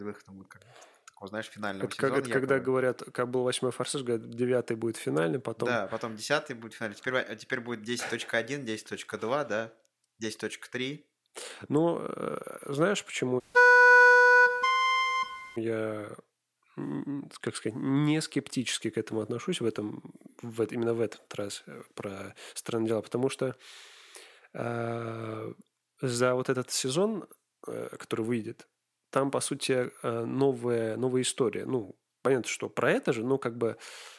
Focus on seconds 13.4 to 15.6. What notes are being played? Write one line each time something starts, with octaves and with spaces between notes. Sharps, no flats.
B4
C6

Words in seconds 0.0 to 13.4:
выходом как знаешь, финального это, сезона. Это якобы... когда говорят, как был восьмой форсаж, говорят, девятый будет финальный, потом... Да, потом десятый будет финальный. Теперь, а теперь будет 10.1, 10.2, да, 10.3. Ну, э, знаешь, почему